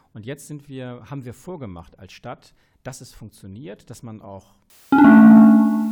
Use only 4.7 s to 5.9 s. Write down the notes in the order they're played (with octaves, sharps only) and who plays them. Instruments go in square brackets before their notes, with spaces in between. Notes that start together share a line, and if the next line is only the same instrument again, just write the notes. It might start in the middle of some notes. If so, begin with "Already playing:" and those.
[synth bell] C#4
D4
A3